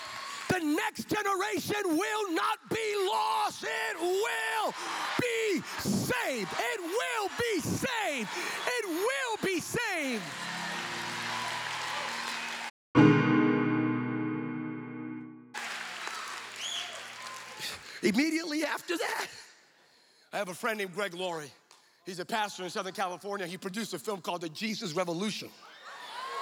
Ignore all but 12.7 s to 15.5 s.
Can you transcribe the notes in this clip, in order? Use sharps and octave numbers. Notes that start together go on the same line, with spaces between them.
B2 D3 D#3 G#3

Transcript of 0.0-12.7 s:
the next generation will not be lost. It will be saved. It will be saved. It will be saved.